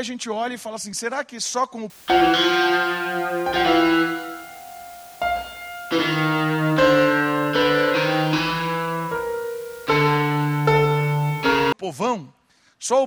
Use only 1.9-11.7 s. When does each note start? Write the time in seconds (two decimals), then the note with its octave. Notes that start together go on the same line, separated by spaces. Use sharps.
2.10 F3 F#5
2.21 E3
2.34 F3
3.46 G5
3.54 F3 F#5
3.65 E3 F5
5.22 F5
5.92 E3
5.99 D#3
6.78 D3 C5
7.55 D3 B4
7.95 D#3
8.33 E3
9.11 A#4
9.89 D3 A4
10.67 A4
11.45 C#3 A#4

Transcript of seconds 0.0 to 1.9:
gente olha e fala assim: será que só com o